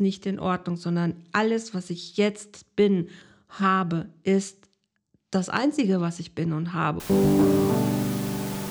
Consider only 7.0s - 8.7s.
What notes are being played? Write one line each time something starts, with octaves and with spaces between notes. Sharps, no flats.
E2 D3 G3 B3
D3
A1 G2 G3
B2 A3 D4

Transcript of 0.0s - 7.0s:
nicht in Ordnung, sondern alles, was ich jetzt bin, habe, ist das Einzige, was ich bin und habe.